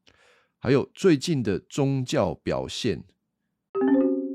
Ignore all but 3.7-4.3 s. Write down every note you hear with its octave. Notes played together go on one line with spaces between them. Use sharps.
G4
C4
C#4
C5
F#4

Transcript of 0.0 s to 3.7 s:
还有最近的宗教表现，